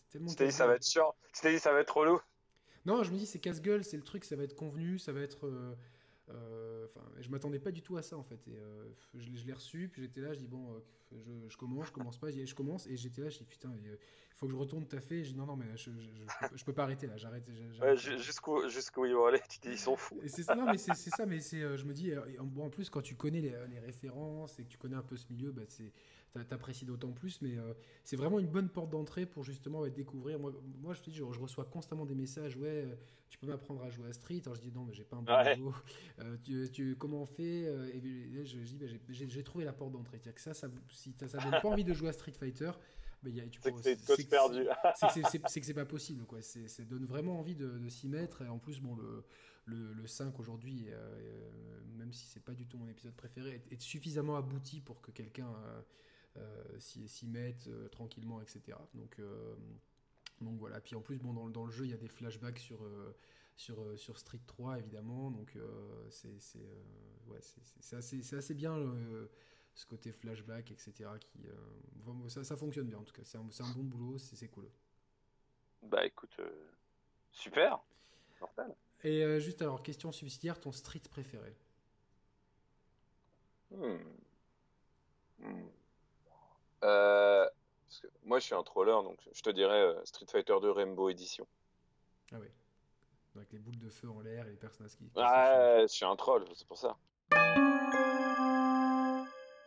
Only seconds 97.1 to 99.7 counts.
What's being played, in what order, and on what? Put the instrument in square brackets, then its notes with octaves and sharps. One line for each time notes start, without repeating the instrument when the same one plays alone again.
[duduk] E3 [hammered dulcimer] D5 G#5
[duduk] C4 [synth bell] C#4
[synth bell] C5 G#6
[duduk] C4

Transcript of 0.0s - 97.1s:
tellement. Tu t'es dit, ça va être chiant. Tu t'es dit, ça va être relou. Non, je me dis, c'est casse-gueule, c'est le truc, ça va être convenu, ça va être. Euh, enfin, je m'attendais pas du tout à ça en fait. Et euh, je, l'ai reçu, puis j'étais là, je dis bon, euh, je, commence, je commence pas, je, commence, et j'étais là, je dis putain, il faut que je retourne taffer. Je dis non, non, mais je, je, peux pas arrêter là, j'arrête. Ouais, jusqu'où jusqu'où ils vont aller, tu dis ils sont fous. c'est ça, non, mais c'est ça, mais c'est, je me dis, bon, en plus quand tu connais les, les, références et que tu connais un peu ce milieu, bah, c'est t'apprécies d'autant plus, mais euh, c'est vraiment une bonne porte d'entrée pour justement découvrir. Moi, moi je te dis, je, reçois constamment des messages, ouais, euh, tu peux m'apprendre à jouer à Street. Alors je dis non, mais j'ai pas un bon niveau. Euh, tu, comment on fait Et je, dis, bah, j'ai trouvé la porte d'entrée. Que ça, ça, si ça donne pas envie de jouer à Street Fighter, perdu. c'est que c'est pas possible, quoi. Ça donne vraiment envie de, s'y mettre. Et en plus, bon, le, le, 5 aujourd'hui, même si c'est pas du tout mon épisode préféré, est, suffisamment abouti pour que quelqu'un euh, s'y mette tranquillement, etc. Donc, donc voilà. Puis en plus, bon, dans, dans, le jeu, il y a des flashbacks sur sur, sur Street 3 évidemment donc c'est ouais, assez, assez, bien ce côté flashback, etc. Qui, euh, ça, ça, fonctionne bien en tout cas. C'est un, un, bon boulot, c'est cool. Bah écoute, euh, super. Et euh, juste alors, question subsidiaire, ton street préféré? Hmm. Hmm. Parce que moi je suis un troller, donc je te dirais Street Fighter 2 Rainbow Edition. Ah oui. Avec les boules de feu en l'air et les personnages qui. ouais, je suis un troll, c'est pour ça.